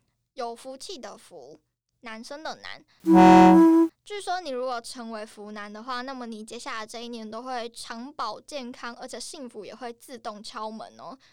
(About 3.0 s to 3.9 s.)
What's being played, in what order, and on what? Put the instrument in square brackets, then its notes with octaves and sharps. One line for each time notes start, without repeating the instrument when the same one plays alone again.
[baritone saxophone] F#3 [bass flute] E4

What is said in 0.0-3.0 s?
有福气的福，男生的男。